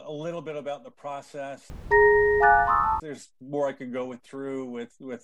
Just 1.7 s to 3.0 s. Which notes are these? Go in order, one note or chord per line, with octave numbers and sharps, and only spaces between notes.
G#4 A#5 A#6
F5 G#5 A#5 D6 F#6 A6
A#5 C6 C#6 D#6 E6
A5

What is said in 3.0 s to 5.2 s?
There's more I could go with through with with